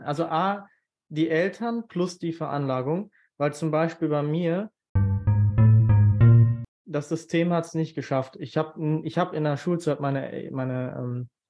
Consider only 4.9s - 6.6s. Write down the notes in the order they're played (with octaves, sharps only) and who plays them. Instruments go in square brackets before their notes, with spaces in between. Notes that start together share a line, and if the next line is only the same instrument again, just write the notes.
[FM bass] G2
G#2
A2
G#2
A#2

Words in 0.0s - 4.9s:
Also A, die Eltern plus die Veranlagung, weil zum Beispiel bei mir,